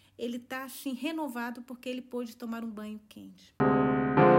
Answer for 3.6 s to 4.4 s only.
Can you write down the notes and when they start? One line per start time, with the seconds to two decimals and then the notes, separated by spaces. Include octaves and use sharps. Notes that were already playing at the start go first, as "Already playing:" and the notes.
Already playing: D2 C3 G#3
4.17 D3 F3 G#3 C4